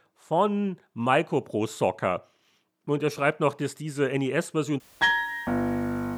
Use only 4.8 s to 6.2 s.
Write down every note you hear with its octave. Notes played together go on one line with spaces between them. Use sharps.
A#5 G#6 A#6 G7
G1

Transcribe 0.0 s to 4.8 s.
von Micropro Soccer. Und er schreibt noch, dass diese NES-Version